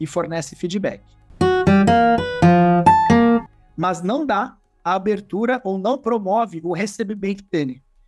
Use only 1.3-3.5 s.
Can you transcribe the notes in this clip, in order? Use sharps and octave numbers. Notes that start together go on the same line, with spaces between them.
F#4
G3
A#3
B4
F3
A5
A#3